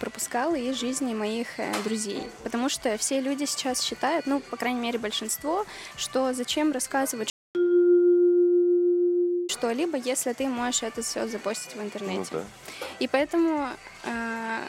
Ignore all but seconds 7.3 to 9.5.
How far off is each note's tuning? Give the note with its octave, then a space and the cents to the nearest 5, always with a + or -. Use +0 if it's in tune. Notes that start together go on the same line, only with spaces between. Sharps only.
F4 +15